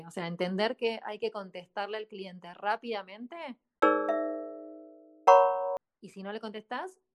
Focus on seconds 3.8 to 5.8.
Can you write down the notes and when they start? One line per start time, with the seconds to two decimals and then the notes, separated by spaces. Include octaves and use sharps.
3.82 D#4 G#4 A#4 C5 D5 E6
4.09 E5
5.27 A#4 C#5 F#5 A#5 B5 C#6